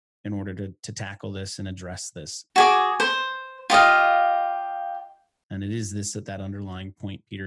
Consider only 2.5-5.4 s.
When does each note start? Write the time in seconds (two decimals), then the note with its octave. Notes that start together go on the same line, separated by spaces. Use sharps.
2.56 F#4 G#4 D6
3.00 C5
3.70 F4 G4 D#5 F5